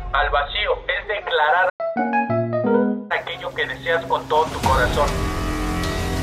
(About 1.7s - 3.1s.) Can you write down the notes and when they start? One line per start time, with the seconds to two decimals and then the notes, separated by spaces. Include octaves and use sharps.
1.80 E5
1.96 A#3 C#4 F#5
2.13 G#5
2.29 A#2 E5
2.53 D#5
2.64 G#3 B3 A#4
2.74 B4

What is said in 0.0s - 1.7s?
al vacío es declarar